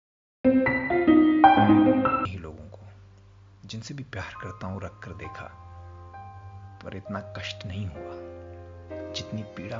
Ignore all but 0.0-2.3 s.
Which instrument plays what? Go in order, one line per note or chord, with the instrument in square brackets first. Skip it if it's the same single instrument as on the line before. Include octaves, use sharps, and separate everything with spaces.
[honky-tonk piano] C4
B6
F4
D#4
G5
G#2
D#4
C4
E6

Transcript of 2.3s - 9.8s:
ही लोगों को, जिनसे भी प्यार करता हूँ रखकर देखा। पर इतना कष्ट नहीं हुआ जितनी पीड़ा